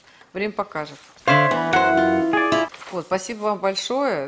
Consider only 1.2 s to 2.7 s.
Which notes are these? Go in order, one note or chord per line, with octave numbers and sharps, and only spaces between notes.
D3 C5 C#5 E5 F5
D2 E3 B3
F#2 E3 F#3 C5 F#5
F4
G#4 D5
E4 F4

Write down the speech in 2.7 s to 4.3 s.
Вот, спасибо вам большое.